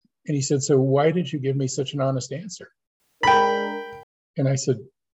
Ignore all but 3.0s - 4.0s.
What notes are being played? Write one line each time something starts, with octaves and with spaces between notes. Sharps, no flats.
G#3 D4 A#4 G5 B5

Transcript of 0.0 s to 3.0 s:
And he said, "So why did you give me such an honest answer?"